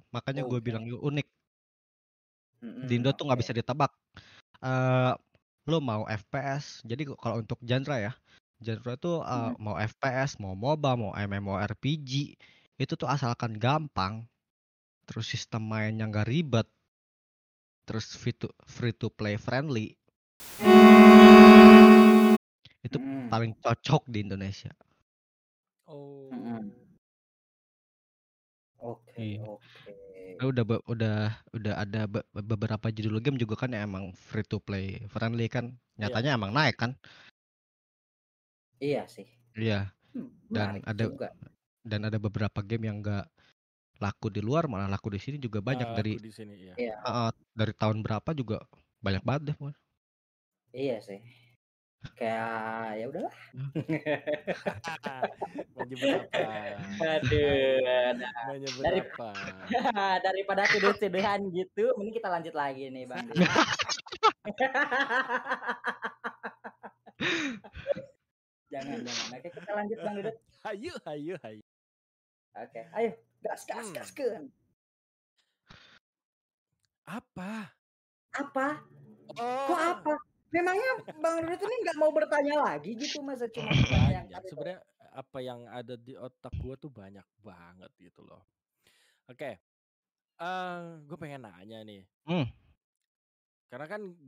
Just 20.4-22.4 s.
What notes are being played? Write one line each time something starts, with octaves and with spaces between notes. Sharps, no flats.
G#3 A3 F#4